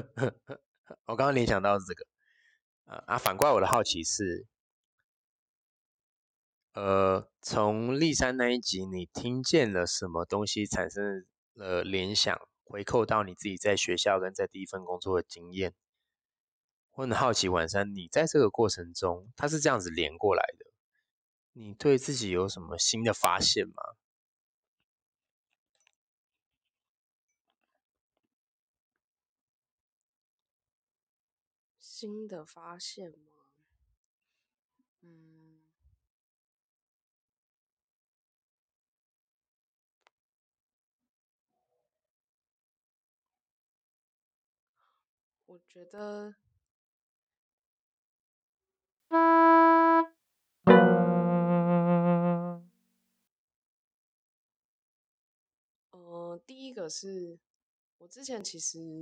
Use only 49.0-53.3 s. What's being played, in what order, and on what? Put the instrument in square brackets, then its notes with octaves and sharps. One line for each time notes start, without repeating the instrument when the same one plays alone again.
[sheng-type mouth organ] E4
[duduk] F3 [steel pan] F#3 A#3 B4